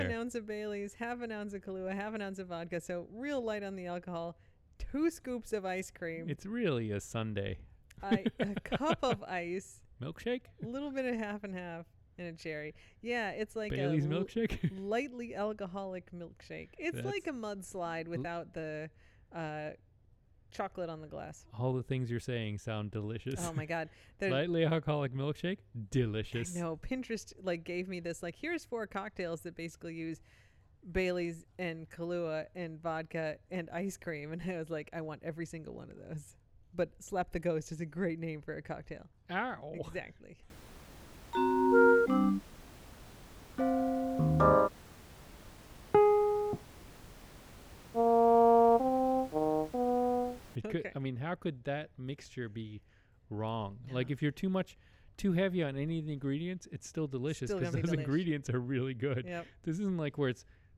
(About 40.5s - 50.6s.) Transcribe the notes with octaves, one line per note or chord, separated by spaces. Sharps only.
C4 F#4 A#5
A#4
G3 C4 D4
C4 C5 F5
D#2
G#2 G3
G#4
A#3
C4
D#3
B3